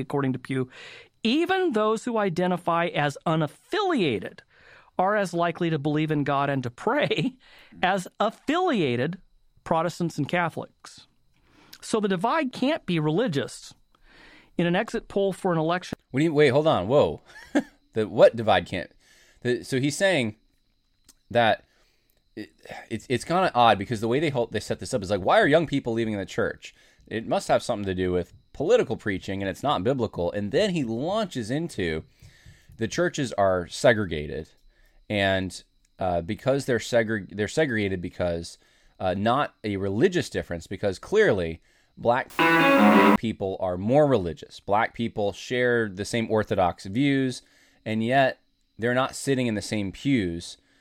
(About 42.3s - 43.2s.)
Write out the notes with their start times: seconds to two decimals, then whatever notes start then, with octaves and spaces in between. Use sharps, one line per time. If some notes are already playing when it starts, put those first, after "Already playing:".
42.40 E3
42.60 C#4
42.78 G#2
42.92 G#2 G3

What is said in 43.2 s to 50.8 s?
people are more religious. Black people share the same orthodox views, and yet they're not sitting in the same pews